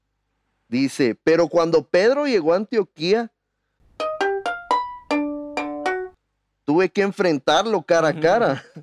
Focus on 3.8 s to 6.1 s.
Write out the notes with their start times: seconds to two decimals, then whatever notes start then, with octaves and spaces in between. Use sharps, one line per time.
4.00 D#5
4.21 G4
4.46 F5
4.71 B5
5.11 D4
5.57 D3
5.86 F#4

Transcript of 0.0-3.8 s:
Dice, pero cuando Pedro llegó a Antioquía,